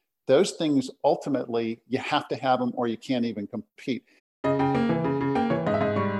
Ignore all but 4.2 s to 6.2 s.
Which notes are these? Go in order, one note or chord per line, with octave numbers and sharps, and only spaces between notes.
C#3 D#5
C#3 G5
A#3
E3
C#3
C#3
A#3 G5
E3 C#5
G#2 D#5
E5
G#2 D#5
G3 C#6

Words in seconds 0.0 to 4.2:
those things ultimately you have to have them or you can't even compete.